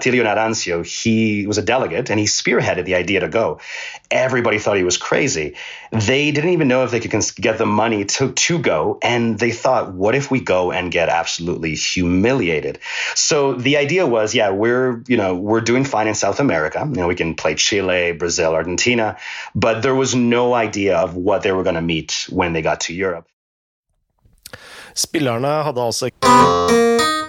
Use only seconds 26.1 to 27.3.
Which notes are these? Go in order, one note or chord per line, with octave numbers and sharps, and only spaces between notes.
C3 B3
F2
A#3
D#4